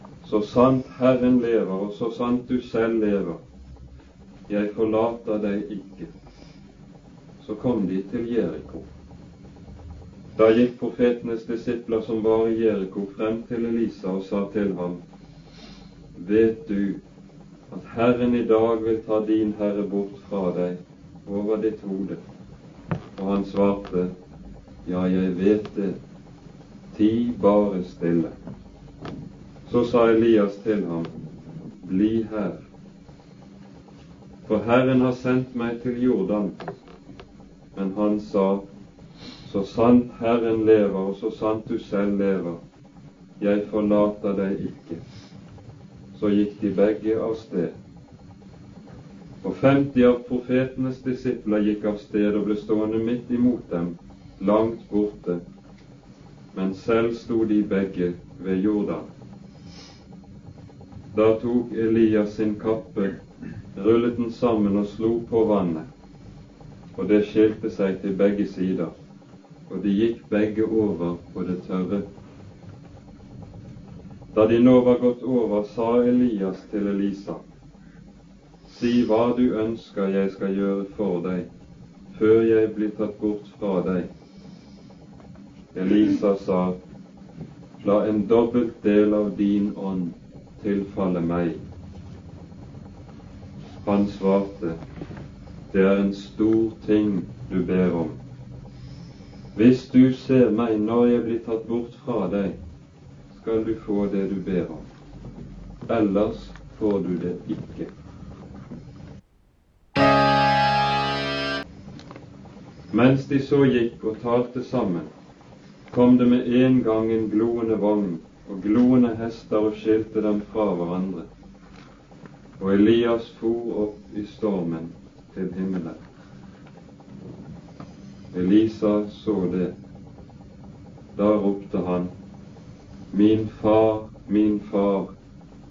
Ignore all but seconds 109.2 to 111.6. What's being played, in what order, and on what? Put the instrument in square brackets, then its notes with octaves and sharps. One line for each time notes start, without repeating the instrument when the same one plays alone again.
[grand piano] C#2 E5 [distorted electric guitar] G3 [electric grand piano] C#5 D#5 [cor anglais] G#5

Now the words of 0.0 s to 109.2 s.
så sant Herren lever, og så sant du selv lever, jeg forlater deg ikke. Så kom de til Jeriko. Da gikk profetenes disipler som var i Jeriko, frem til Elisa og sa til ham, Vet du at Herren i dag vil ta din Herre bort fra deg over ditt hode? Og han svarte, Ja, jeg vet det. Ti bare stille. Så sa Elias til ham, Bli her, for Herren har sendt meg til Jordan. Men han sa, Så sant Herren lever, og så sant du selv lever, jeg forlater deg ikke. Så gikk de begge av sted. Og 50 av profetenes disipler gikk av sted og ble stående midt imot dem, langt borte, men selv sto de begge ved Jordan. Da tok Elias sin kappe, rullet den sammen og slo på vannet, og det skilte seg til begge sider, og de gikk begge over på det tørre. Da de nå var gått over, sa Elias til Elisa, Si hva du ønsker jeg skal gjøre for deg, før jeg blir tatt bort fra deg. Elisa sa, La en dobbelt del av din ånd tilfalle meg. Han svarte, Det er en stor ting du ber om. Hvis du ser meg når jeg blir tatt bort fra deg, skal du få det du ber om. Ellers får du det ikke.